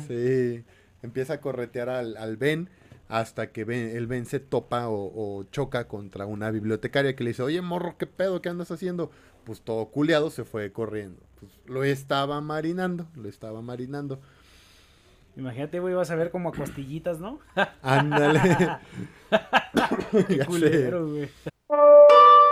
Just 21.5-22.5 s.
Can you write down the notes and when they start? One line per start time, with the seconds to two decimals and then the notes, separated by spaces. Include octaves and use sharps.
21.70 D4
22.09 B4 D5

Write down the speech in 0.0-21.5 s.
Sí, empieza a corretear al, al Ben hasta que el Ben se topa o, choca contra una bibliotecaria que le dice, oye morro, ¿qué pedo? ¿Qué andas haciendo? Pues todo culeado se fue corriendo. Pues lo estaba marinando, lo estaba marinando. Imagínate, güey, vas a ver como a costillitas, ¿no? Ándale. Qué culero, güey.